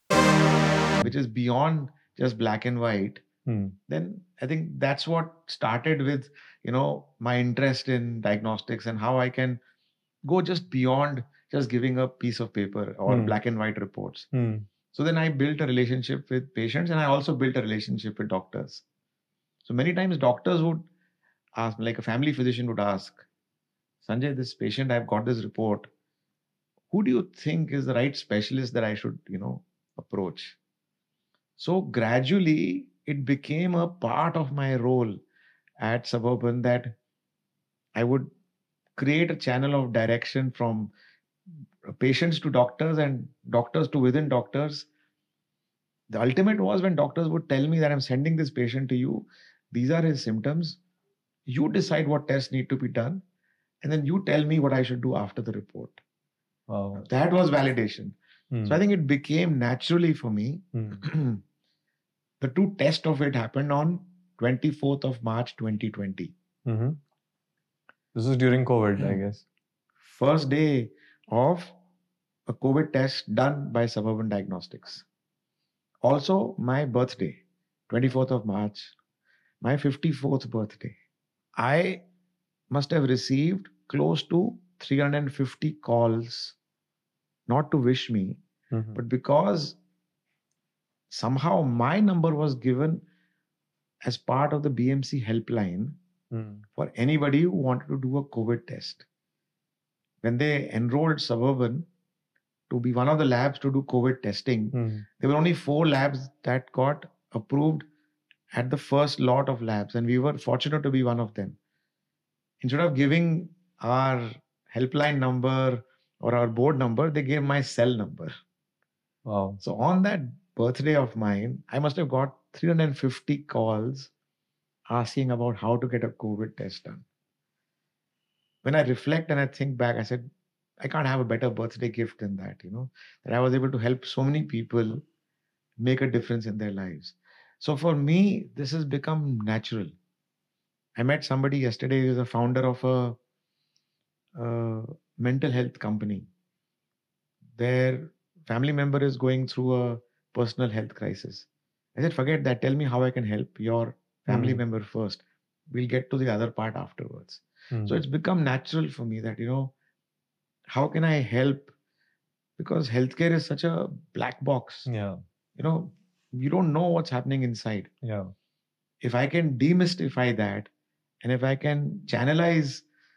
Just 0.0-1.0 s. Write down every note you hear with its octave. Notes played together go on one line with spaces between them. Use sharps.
D#2 D#3 G3 C5